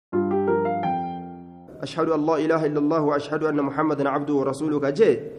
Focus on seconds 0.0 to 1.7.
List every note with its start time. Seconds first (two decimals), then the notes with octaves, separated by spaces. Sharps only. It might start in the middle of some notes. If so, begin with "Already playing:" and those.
0.12 G2 F4
0.31 G4
0.47 F3 A#4
0.65 F5
0.83 F2 G5